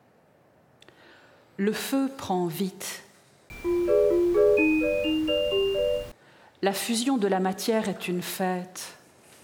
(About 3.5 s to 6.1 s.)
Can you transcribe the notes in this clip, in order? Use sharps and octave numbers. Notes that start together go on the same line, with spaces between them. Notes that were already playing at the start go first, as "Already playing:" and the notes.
Already playing: D7
F4
G#4 B4 D5
F4
G#4 B4 D5
D#4 D#7
B4 D5
D#4 F7
B4 D5 F7
G4 F7
B4 D5